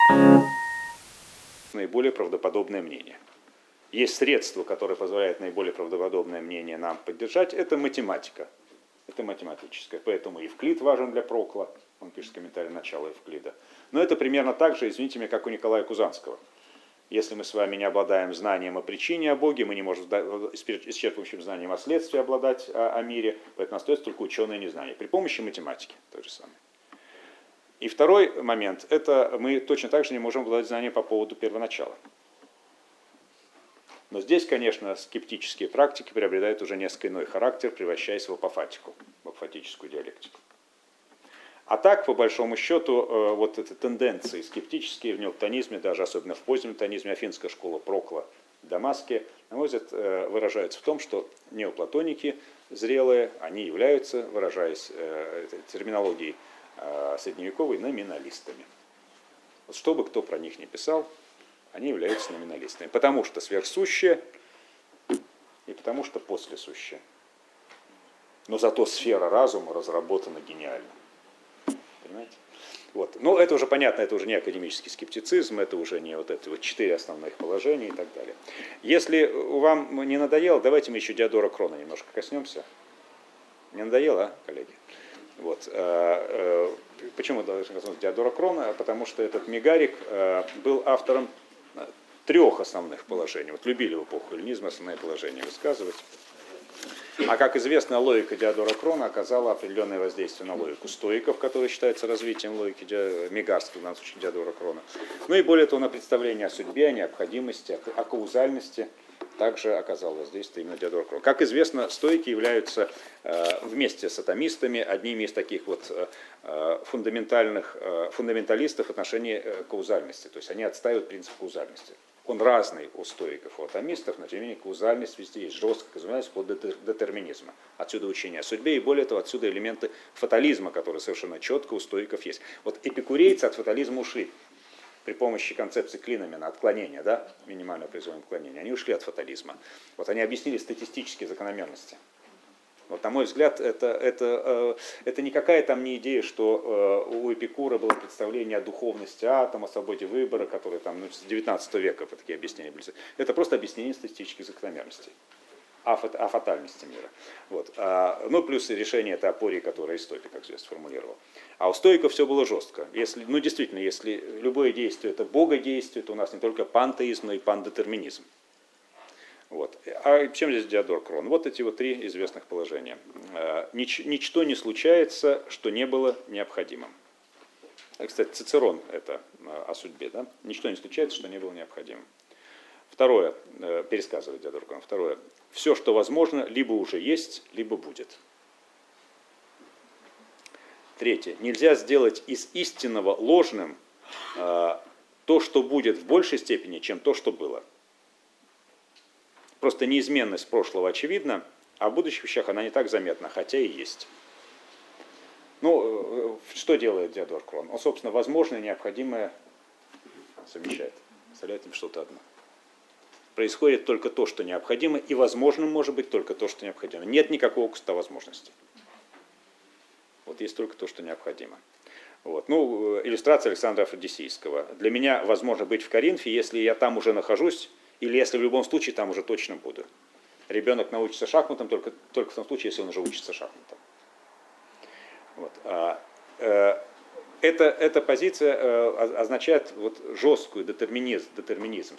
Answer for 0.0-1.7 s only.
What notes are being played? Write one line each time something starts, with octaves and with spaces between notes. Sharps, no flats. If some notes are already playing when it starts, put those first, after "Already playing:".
Already playing: A#5
C#3 F3 G#3 C#4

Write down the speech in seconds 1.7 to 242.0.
наиболее правдоподобное мнение. Есть средство, которое позволяет наиболее правдоподобное мнение нам поддержать, это математика. Это математическое. Поэтому Евклид важен для Прокла. Он пишет комментарий начала Евклида. Но это примерно так же, извините меня, как у Николая Кузанского. Если мы с вами не обладаем знанием о причине о Боге, мы не можем исчерпывающим знанием о следствии обладать о, о мире, поэтому остается только ученое незнание. При помощи математики то же самое. И второй момент, это мы точно так же не можем обладать знанием по поводу первоначала. Но здесь, конечно, скептические практики приобретают уже несколько иной характер, превращаясь в апофатику, в апофатическую диалектику. А так, по большому счету, э, вот эти тенденции скептические в неоптонизме, даже особенно в позднем тонизме, афинская школа Прокла Дамаске, на мой взгляд, э, выражаются в том, что неоплатоники зрелые, они являются, выражаясь э, терминологией средневековой, номиналистами. Вот что бы кто про них не писал, они являются номиналистами. Потому что сверхсущее и потому что послесущее. Но зато сфера разума разработана гениально. Понимаете? Вот. Но это уже понятно, это уже не академический скептицизм, это уже не вот это вот четыре основных положения и так далее. Если вам не надоело, давайте мы еще Диодора Крона немножко коснемся. Не надоело, а, коллеги? Вот. Э, э, почему должны коснуться Диодора Крона? Потому что этот Мегарик э, был автором трех основных положений. Вот любили в эпоху эллинизма основные положения высказывать. А как известно, логика Диодора Крона оказала определенное воздействие на логику стоиков, которая считается развитием логики Мегарского, в данном случае Диодора Крона. Ну и более того, на представление о судьбе, о необходимости, о каузальности также оказал воздействие именно Диодора Крона. Как известно, стойки являются э, вместе с атомистами одними из таких вот э, э, фундаментальных фундаменталистов в отношении каузальности. То есть они отстаивают принцип каузальности. Он разный у стоиков, у атомистов, но тем не менее каузальность везде есть, жестко называется под детерминизма. Отсюда учение о судьбе, и более того, отсюда элементы фатализма, которые совершенно четко у стоиков есть. Вот эпикурейцы от фатализма ушли при помощи концепции Клинамена, отклонения, да, минимального произвольного отклонения, они ушли от фатализма. Вот они объяснили статистические закономерности. Вот, на мой взгляд, это, это, э, это никакая там не идея, что э, у Эпикура было представление о духовности атома, о свободе выбора, которые там ну, с 19 века такие объяснения были. Это просто объяснение статистических закономерностей о, о фатальности мира. Вот. А, ну, плюс решение это опории, которое Стойка, как известно, сформулировал. А у стойков все было жестко. Если, ну, действительно, если любое действие это богодействие, то у нас не только пантеизм, но и пандетерминизм. Вот. А чем здесь Диодор Крон? Вот эти вот три известных положения. Э, нич, ничто не случается, что не было необходимым. Э, кстати, Цицерон это э, о судьбе. Да? Ничто не случается, что не было необходимым. Второе, пересказывает Диодор Крон. Второе, все, что возможно, либо уже есть, либо будет. Третье, нельзя сделать из истинного ложным то, что будет в большей степени, чем то, что было. Просто неизменность прошлого очевидна, а в будущих вещах она не так заметна, хотя и есть. Ну, э, что делает Диодор Крон? Он, собственно, возможное и необходимое совмещает. Представляет им что-то одно. Происходит только то, что необходимо, и возможным может быть только то, что необходимо. Нет никакого куста возможностей. Вот есть только то, что необходимо. Вот. Ну, э, иллюстрация Александра Афродисийского. Для меня возможно быть в Коринфе, если я там уже нахожусь, или если в любом случае там уже точно буду. Ребенок научится шахматам только, только в том случае, если он уже учится шахматам. Вот. А, э, эта, эта позиция э, означает вот жесткую детерминизм, детерминизм,